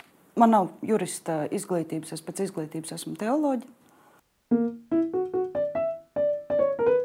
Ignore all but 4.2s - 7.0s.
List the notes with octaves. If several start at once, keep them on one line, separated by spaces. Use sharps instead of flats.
A#3
E4
F#4
F#4
D5
E5
D5
D5
C#5
A#4
B4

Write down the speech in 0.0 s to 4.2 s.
man nav jurista izglītības, es pēc izglītības esmu teoloģija.